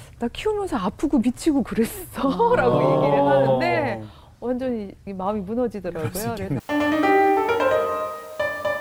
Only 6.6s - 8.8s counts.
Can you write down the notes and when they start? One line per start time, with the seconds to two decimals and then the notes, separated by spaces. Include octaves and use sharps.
6.69 D4
6.80 D4
6.92 D#4
7.03 G4
7.37 A4
7.49 A#4
7.60 C5
7.71 D#5
8.39 D5
8.65 D5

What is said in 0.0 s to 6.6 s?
나 키우면서 아프고 미치고 그랬어 라고 얘기를 하는데 완전히 이 마음이 무너지더라고요. 그래서.